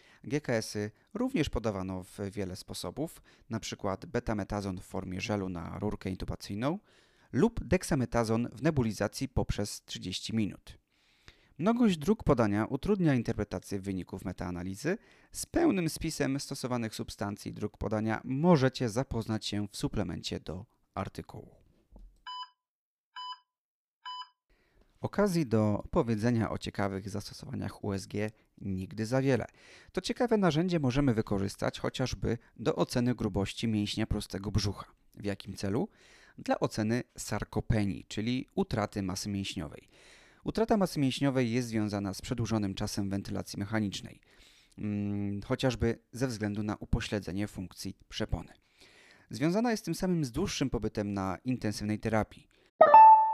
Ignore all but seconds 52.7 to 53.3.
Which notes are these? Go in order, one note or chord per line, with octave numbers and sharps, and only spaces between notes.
D#5
D5
A5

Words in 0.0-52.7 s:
GKS-y również podawano w wiele sposobów, np. betametazon w formie żelu na rurkę intubacyjną lub deksametazon w nebulizacji poprzez 30 minut. Mnogość dróg podania utrudnia interpretację wyników metaanalizy. Z pełnym spisem stosowanych substancji dróg podania możecie zapoznać się w suplemencie do artykułu. Okazji do opowiedzenia o ciekawych zastosowaniach USG nigdy za wiele. To ciekawe narzędzie możemy wykorzystać chociażby do oceny grubości mięśnia prostego brzucha. W jakim celu? Dla oceny sarkopenii, czyli utraty masy mięśniowej. Utrata masy mięśniowej jest związana z przedłużonym czasem wentylacji mechanicznej, mm, chociażby ze względu na upośledzenie funkcji przepony. Związana jest tym samym z dłuższym pobytem na intensywnej terapii.